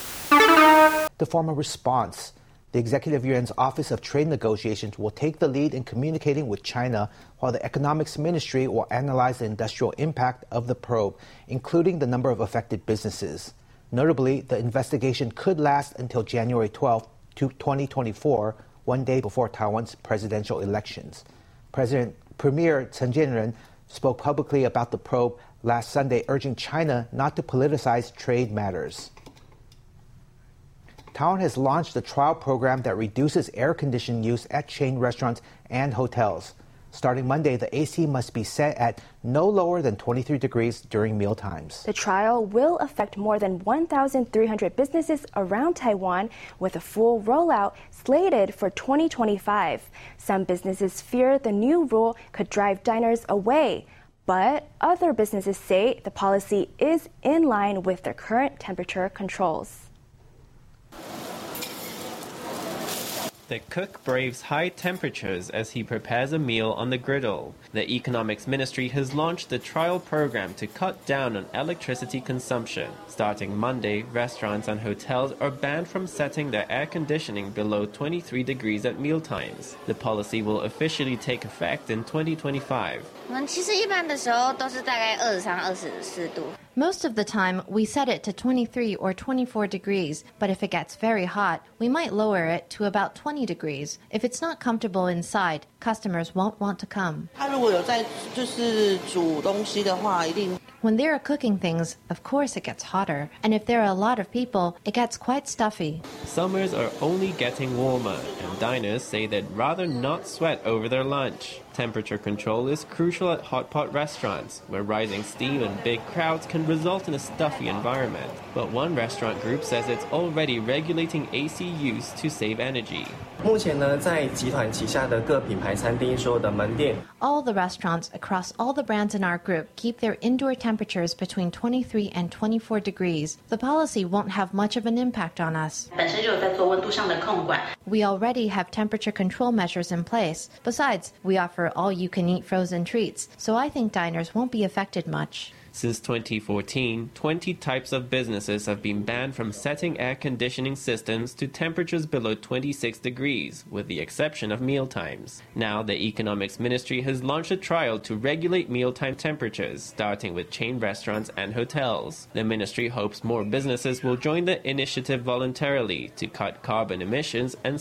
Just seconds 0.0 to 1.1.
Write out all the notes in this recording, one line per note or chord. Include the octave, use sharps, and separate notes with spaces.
D4
A4
E4
D#4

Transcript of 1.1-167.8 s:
to form a response. The Executive Yuan's Office of Trade Negotiations will take the lead in communicating with China, while the Economics Ministry will analyze the industrial impact of the probe, including the number of affected businesses. Notably, the investigation could last until January 12, 2024, one day before Taiwan's presidential elections. President Premier Chen Chien-jen spoke publicly about the probe last Sunday, urging China not to politicize trade matters. Taiwan has launched a trial program that reduces air conditioning use at chain restaurants and hotels. Starting Monday, the AC must be set at no lower than 23 degrees during meal times. The trial will affect more than 1,300 businesses around Taiwan, with a full rollout slated for 2025. Some businesses fear the new rule could drive diners away. But other businesses say the policy is in line with their current temperature controls. The cook braves high temperatures as he prepares a meal on the griddle. The Economics Ministry has launched a trial program to cut down on electricity consumption. Starting Monday, restaurants and hotels are banned from setting their air conditioning below 23 degrees at mealtimes. The policy will officially take effect in 2025. Most of the time, we set it to 23 or 24 degrees, but if it gets very hot, we might lower it to about 20 degrees. If it's not comfortable inside, customers won't want to come. When they are cooking things, of course it gets hotter, and if there are a lot of people, it gets quite stuffy. Summers are only getting warmer, and diners say they'd rather not sweat over their lunch. Temperature control is crucial at hot pot restaurants, where rising steam and big crowds can result in a stuffy environment. But one restaurant group says it's already regulating AC use to save energy. All the restaurants across all the brands in our group keep their indoor temperatures between 23 and 24 degrees. The policy won't have much of an impact on us. We already have temperature control measures in place. Besides, we offer all you can eat frozen treats, so I think diners won't be affected much. Since 2014, 20 types of businesses have been banned from setting air conditioning systems to temperatures below 26 degrees, with the exception of mealtimes. Now, the Economics Ministry has launched a trial to regulate mealtime temperatures, starting with chain restaurants and hotels. The ministry hopes more businesses will join the initiative voluntarily to cut carbon emissions and